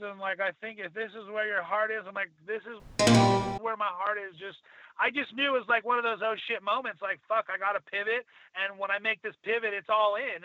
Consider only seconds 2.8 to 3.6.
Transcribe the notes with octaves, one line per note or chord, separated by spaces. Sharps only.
G#3
A#2
G3